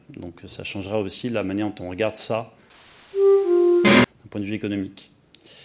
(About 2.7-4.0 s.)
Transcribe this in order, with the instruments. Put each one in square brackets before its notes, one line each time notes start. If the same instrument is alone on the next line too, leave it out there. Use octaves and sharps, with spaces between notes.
[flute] G4
F4
[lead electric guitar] B2 G#3 [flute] C#5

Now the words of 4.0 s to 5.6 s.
d'un point de vue économique.